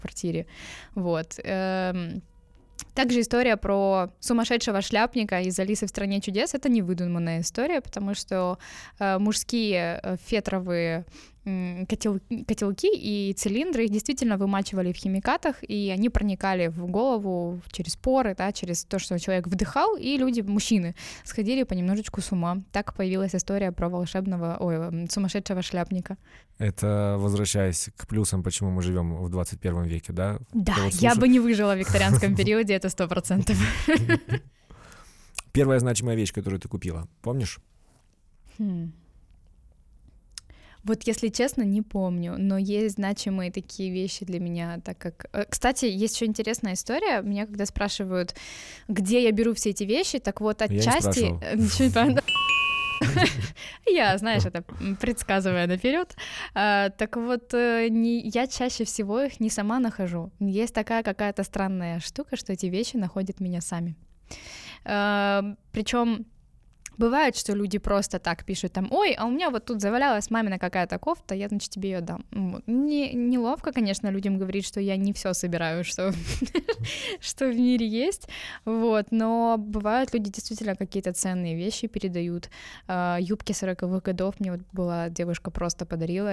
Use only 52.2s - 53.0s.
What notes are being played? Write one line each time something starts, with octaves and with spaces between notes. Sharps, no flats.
E7 F#7
C#6
D#7 F7